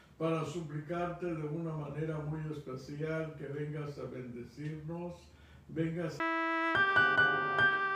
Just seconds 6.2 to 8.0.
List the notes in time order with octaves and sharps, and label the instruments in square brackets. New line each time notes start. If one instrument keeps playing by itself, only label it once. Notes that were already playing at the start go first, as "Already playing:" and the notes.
Already playing: [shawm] E4
[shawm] G4 [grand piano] G6
[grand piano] F#6
[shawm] G4 [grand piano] F#6
[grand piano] G6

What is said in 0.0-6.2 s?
para suplicarte de una manera muy especial que vengas a bendecirnos, vengas